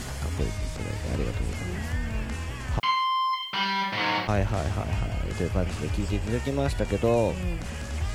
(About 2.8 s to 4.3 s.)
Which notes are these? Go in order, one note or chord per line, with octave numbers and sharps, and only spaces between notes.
C6
G3
G#2 F#3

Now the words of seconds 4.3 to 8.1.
はいはいはいはい。という感じで聞いていただきましたけど、